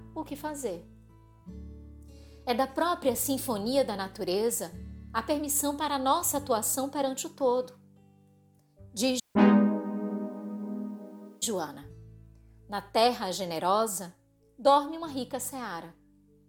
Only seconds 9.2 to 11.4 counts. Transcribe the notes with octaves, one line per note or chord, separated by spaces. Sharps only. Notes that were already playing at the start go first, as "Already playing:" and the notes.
G3 G#3 B3 D#4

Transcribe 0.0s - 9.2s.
o que fazer. É da própria sinfonia da natureza a permissão para a nossa atuação perante o todo. Diz